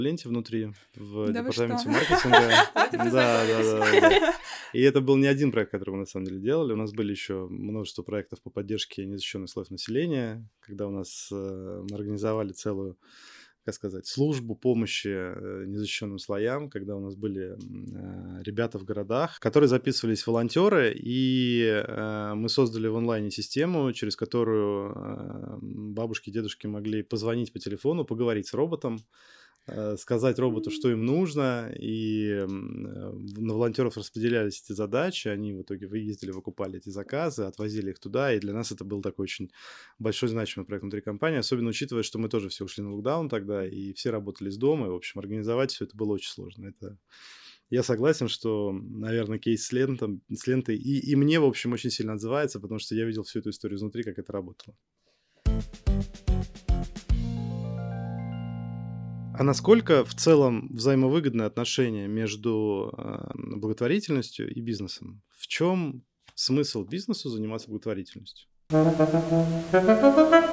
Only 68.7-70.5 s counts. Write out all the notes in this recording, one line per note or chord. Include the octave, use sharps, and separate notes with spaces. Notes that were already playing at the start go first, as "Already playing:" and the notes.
D#3
E3
D#3
E3
E3
F#3
A3
C#4
D#4
E4